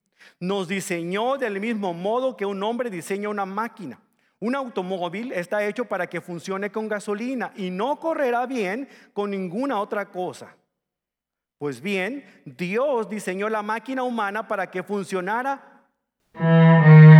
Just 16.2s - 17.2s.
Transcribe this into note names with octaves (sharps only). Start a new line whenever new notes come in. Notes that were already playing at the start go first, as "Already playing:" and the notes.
E3
D#3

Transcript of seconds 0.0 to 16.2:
nos diseñó del mismo modo que un hombre diseña una máquina. Un automóvil está hecho para que funcione con gasolina y no correrá bien con ninguna otra cosa. Pues bien, Dios diseñó la máquina humana para que funcionara